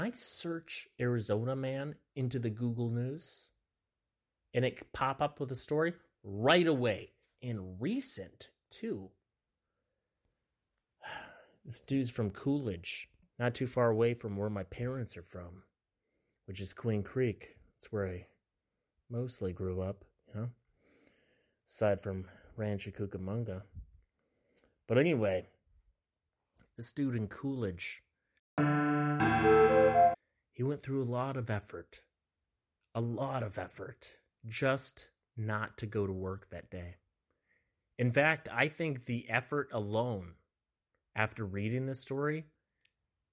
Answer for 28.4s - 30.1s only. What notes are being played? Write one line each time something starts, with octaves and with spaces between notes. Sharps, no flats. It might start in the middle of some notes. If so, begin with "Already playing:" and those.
D3
D#2 A2
A4
C5
F5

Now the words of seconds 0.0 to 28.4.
I search Arizona man into the Google News? And it pop up with a story right away. And recent too. This dude's from Coolidge not too far away from where my parents are from, which is Queen Creek. It's where I mostly grew up, you know, aside from Rancho Cucamonga. But anyway, this dude in Coolidge,